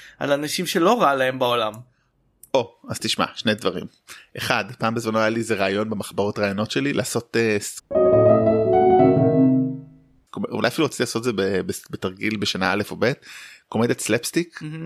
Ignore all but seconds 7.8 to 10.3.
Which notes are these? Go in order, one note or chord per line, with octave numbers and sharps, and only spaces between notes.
C#5
F#3 D#5
C#5
A2 D#5
D#5
A2 E5
A3 E5
F#3
F#5
F#3
F#5
D#3 E5
D#3
C3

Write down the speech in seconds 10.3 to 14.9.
אולי אפילו רציתי לעשות את זה בתרגיל בשנה א' או ב' קומדיית סלפסטיק.